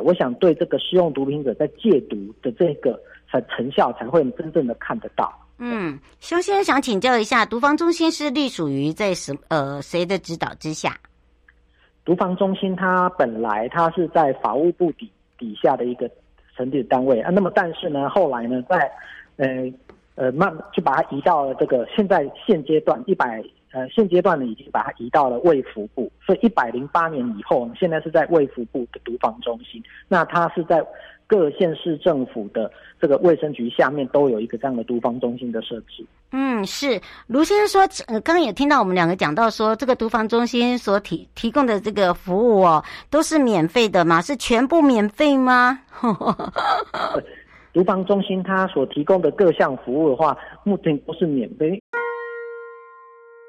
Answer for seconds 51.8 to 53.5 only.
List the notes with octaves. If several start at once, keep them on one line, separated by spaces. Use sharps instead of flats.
A#4 C6